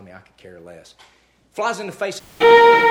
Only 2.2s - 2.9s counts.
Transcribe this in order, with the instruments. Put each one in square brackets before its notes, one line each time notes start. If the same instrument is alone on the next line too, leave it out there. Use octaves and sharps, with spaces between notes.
[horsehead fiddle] A#4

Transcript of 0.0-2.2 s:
me? I could care less. Flies in the face